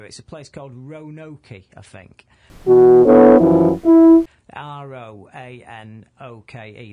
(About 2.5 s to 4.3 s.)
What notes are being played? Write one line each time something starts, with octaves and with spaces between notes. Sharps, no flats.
B2 E3 F#4
B3 D4 E4 A4 C#5
F#2 E3 F3 E4
E4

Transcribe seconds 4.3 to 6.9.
R O A N O K E.